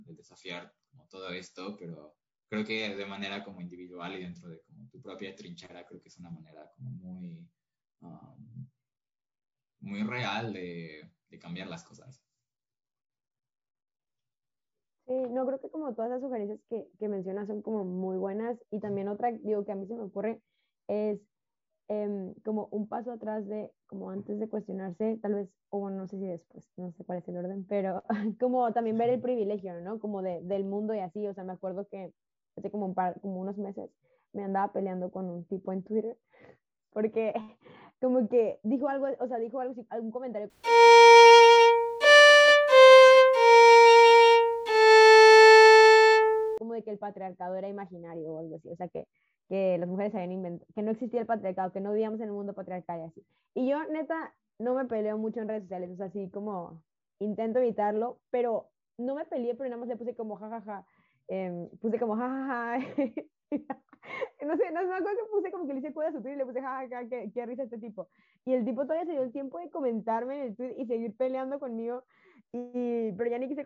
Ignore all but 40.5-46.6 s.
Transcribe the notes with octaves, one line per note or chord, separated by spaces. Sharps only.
A#4
D5
C5
A#4
A4